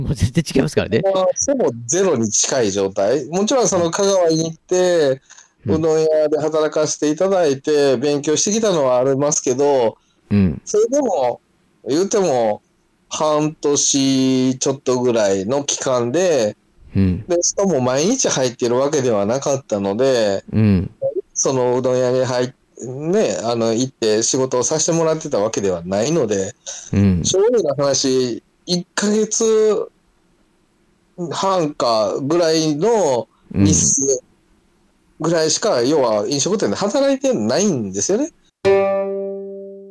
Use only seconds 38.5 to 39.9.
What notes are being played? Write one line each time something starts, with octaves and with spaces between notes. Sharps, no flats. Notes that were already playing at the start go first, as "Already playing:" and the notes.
G3